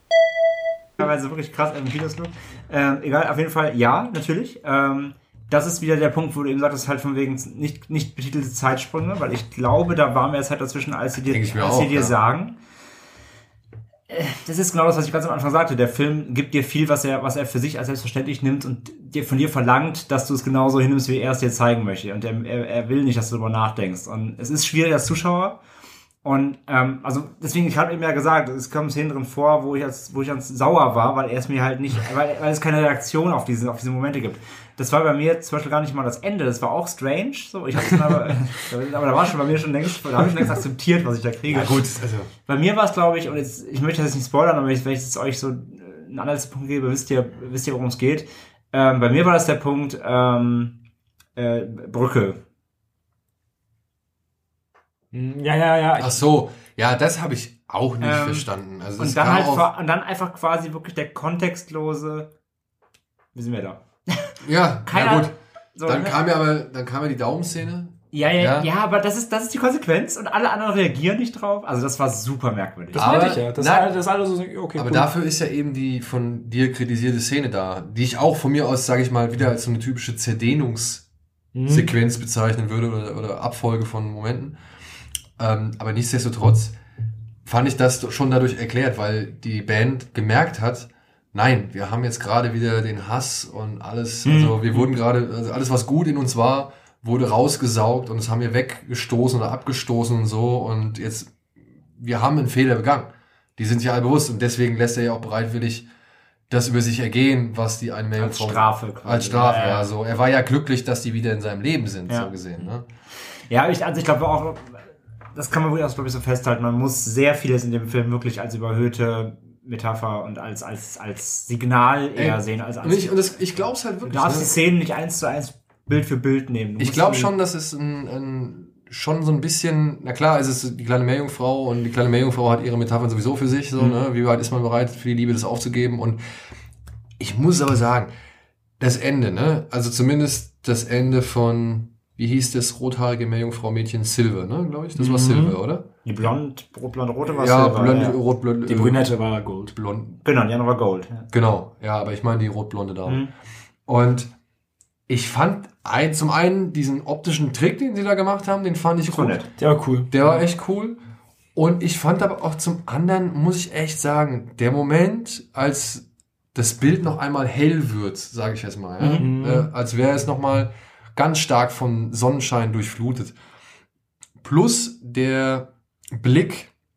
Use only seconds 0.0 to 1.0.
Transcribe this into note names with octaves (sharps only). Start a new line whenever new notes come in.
E5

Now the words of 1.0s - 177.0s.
teilweise wirklich krass Evan Peters Look. Ähm, egal, auf jeden Fall, ja, natürlich. Ähm, das ist wieder der Punkt, wo du eben sagtest, halt von wegen nicht, nicht betitelte Zeitsprünge, weil ich glaube, da war mehr Zeit dazwischen, als sie dir, als auch, sie dir ja. sagen. Äh, Das ist genau das, was ich ganz am Anfang sagte. Der Film gibt dir viel, was er, was er für sich als selbstverständlich nimmt und dir von dir verlangt, dass du es genauso hinnimmst, wie er es dir zeigen möchte. Und er, er, er will nicht, dass du darüber nachdenkst. Und es ist schwierig als Zuschauer. Und ähm, also deswegen, ich habe eben ja gesagt, es kommen Szenen drin vor, wo ich als, wo ich ganz sauer war, weil er es mir halt nicht, weil, weil es keine Reaktion auf diese, auf diese Momente gibt. Das war bei mir zum Beispiel gar nicht mal das Ende, das war auch strange. So, ich hab's dann aber, aber da war schon bei mir schon längst, da habe ich schon längst akzeptiert, was ich da kriege. gut, also. Bei mir war es, glaube ich, und jetzt, ich möchte das jetzt nicht spoilern, aber wenn ich jetzt euch so einen Anhaltspunkt gebe, wisst ihr, wisst ihr, worum es geht. Ähm, bei mir war das der Punkt ähm, äh, Brücke. Hm, Ja, ja, ja. Ach so, ja, das habe ich Auch nicht Ähm, verstanden. Also Und dann halt auf- und dann einfach quasi wirklich der kontextlose. Wie sind wir da? ja, Keiner. ja gut. So, Dann ne? kam ja aber, dann kam ja die Daumenszene. ja, ja, ja. ja, aber das ist, das ist die Konsequenz und alle anderen reagieren nicht drauf. Also das war super merkwürdig. Das Aber- ich ja. Das, Nein. ist das alles so, okay, Aber cool. dafür ist ja eben die von dir kritisierte Szene da, die ich auch von mir aus, sage ich mal, wieder als so eine typische Zerdehnungssequenz Mhm. bezeichnen würde oder, oder Abfolge von Momenten. Ähm, aber nichtsdestotrotz fand ich das schon dadurch erklärt, weil die Band gemerkt hat, nein, wir haben jetzt gerade wieder den Hass und alles, also wir wurden gerade, also alles was gut in uns war, wurde rausgesaugt und das haben wir weggestoßen oder abgestoßen und so und jetzt, wir haben einen Fehler begangen. Die sind sich alle bewusst und deswegen lässt er ja auch bereitwillig das über sich ergehen, was die eine Als Strafe quasi. Als Strafe, Ja, ja. ja, so. Er war ja glücklich, dass die wieder in seinem Leben sind, Ja. so gesehen, ne? Ja, ich, also ich glaube auch, das kann man auch, glaube ich, so festhalten. Man muss sehr vieles in dem Film wirklich als überhöhte Metapher und als, als, als Signal eher Ey, sehen, als als. Und ich, und das, ich glaub's halt du wirklich. darfst die Ne? Szenen nicht eins zu eins Bild für Bild nehmen. Du Ich glaube die- schon, dass es ein, ein, schon so ein bisschen, na klar, es ist die kleine Meerjungfrau und die kleine Meerjungfrau hat ihre Metaphern sowieso für sich, so, Mhm. ne? Wie weit ist man bereit, für die Liebe das aufzugeben? Und ich muss aber sagen, das Ende, ne? Also zumindest das Ende von, wie hieß das rothaarige Meerjungfrau-Mädchen Silver, ne? Glaube ich. Das war Mhm. Silver, oder? Die blond, blond-rote war ja, Silber, blond, ja. rot-blond. Die Brünette war Gold. Blond. Genau, die andere war Gold. Ja. Genau, ja, aber ich meine die rot-blonde Dame. Mhm. Und ich fand ein, zum einen diesen optischen Trick, den sie da gemacht haben, den fand ich Das war gut. nett. Der war cool. Der war echt cool. Und ich fand aber auch zum anderen, muss ich echt sagen, der Moment, als das Bild noch einmal hell wird, sage ich jetzt mal, ja? Mhm. äh, als wäre es noch mal ganz stark von Sonnenschein durchflutet. Plus der Blick